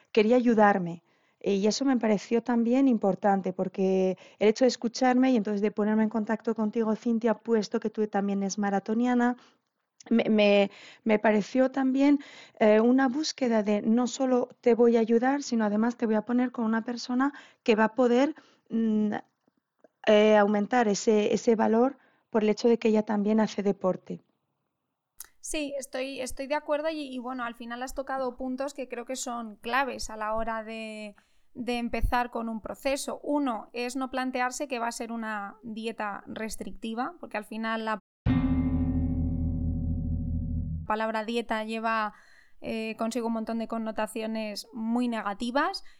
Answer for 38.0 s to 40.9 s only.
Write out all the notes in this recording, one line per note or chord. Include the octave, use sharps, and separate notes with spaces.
D#1 E2 C4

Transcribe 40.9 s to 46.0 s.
palabra dieta lleva eh, consigo un montón de connotaciones muy negativas